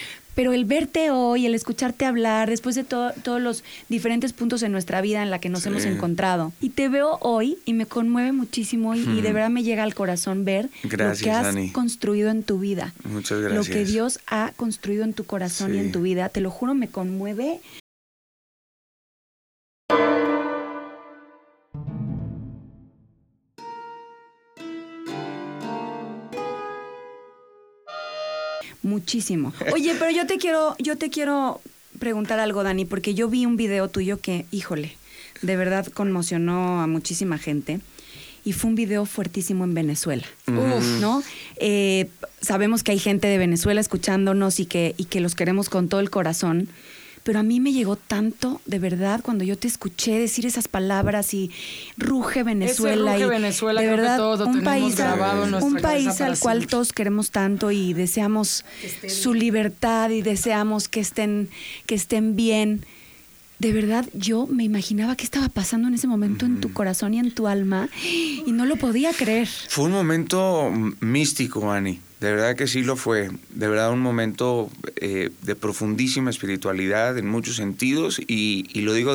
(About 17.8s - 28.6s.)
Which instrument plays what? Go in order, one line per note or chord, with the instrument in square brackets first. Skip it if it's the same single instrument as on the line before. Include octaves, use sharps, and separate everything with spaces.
[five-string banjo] D#3 [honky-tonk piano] D4 [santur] E4 B4 C6
[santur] A#5 B5
[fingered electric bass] D3
C3 D#3 G#3 A3
D1 E3 C4
A2
[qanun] A#4
E4 E5
D3 G3 F4 B4
A3 A#3 G4
G#4 B4
[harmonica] D#5 F5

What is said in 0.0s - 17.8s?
Pero el verte hoy, el escucharte hablar, después de to- todos los diferentes puntos en nuestra vida en la que nos hemos encontrado, y te veo hoy y me conmueve muchísimo y, y de verdad me llega al corazón ver Gracias, lo que has Dani. construido en tu vida. Muchas Lo que gracias. Dios ha construido en tu corazón y en tu vida, te lo juro, me conmueve